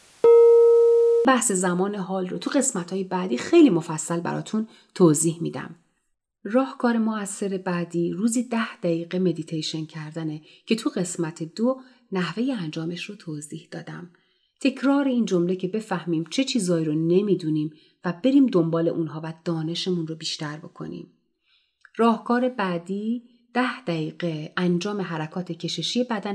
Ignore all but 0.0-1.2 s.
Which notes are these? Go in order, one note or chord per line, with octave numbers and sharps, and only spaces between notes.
A#4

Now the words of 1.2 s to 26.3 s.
بحث زمان حال رو تو قسمت های بعدی خیلی مفصل براتون توضیح میدم. راهکار موثر بعدی روزی ده دقیقه مدیتیشن کردنه که تو قسمت دو نحوه انجامش رو توضیح دادم. تکرار این جمله که بفهمیم چه چیزایی رو نمی‌دونیم و بریم دنبال اونها و دانشمون رو بیشتر بکنیم. راهکار بعدی ده دقیقه انجام حرکات کششی بدن